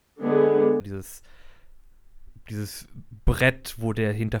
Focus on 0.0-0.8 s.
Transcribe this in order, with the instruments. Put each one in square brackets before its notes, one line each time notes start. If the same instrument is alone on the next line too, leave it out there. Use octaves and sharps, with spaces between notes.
[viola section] D3 G#3 B3 D4 G#4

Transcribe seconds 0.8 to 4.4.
dieses, dieses Brett, wo der hinter